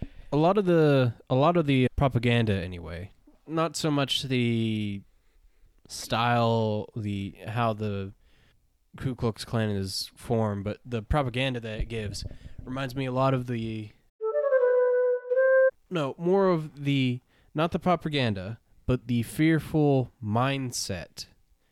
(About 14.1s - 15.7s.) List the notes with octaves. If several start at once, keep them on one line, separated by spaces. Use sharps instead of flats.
A4
D5
C#5
C5
B4
B4
C5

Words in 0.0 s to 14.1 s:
a lot of the a lot of the propaganda anyway. Not so much the style, the how the Ku Klux Klan is formed, but the propaganda that it gives reminds me a lot of the